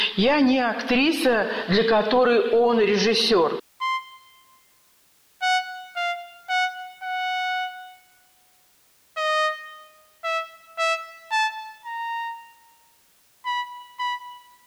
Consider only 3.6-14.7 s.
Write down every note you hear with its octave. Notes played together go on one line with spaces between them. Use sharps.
C6
F#5
F5
F#5
F#5
D#5
E5
E5
A5
A#5
B5
B5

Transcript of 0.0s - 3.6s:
я не актриса, для которой он режиссер.